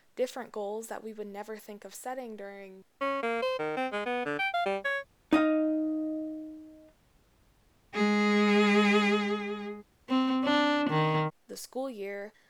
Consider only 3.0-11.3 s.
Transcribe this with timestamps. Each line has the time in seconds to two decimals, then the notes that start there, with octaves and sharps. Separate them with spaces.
3.01 C#4
3.23 A#3
3.42 C5
3.59 D#3
3.77 C4
3.93 G#3
4.06 B3
4.26 D3
4.39 G5
4.54 F5
4.66 G3
4.85 C#5
5.33 D#4 D#5 F5
7.94 G#3 G#4
10.09 C4
10.44 D4
10.90 D#3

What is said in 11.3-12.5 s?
the school year.